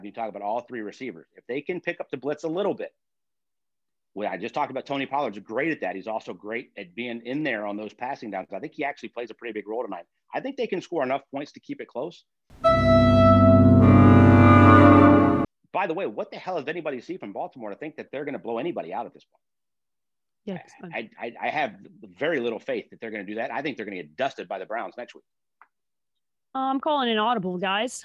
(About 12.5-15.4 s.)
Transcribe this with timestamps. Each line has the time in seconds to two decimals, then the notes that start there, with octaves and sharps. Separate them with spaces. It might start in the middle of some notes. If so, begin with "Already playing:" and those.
12.64 G1 C2 C3 E5
13.81 A2 C#3 D4